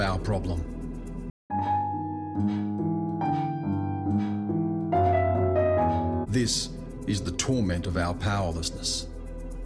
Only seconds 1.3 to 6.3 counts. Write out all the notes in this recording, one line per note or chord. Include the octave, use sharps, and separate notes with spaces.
G2 G#5
A5
G#5
D#3
G#2
E3
D3 G5
G2
G#2
E3
F#2 F5
F5
E5
F#2 E5
D#5
E2 G#5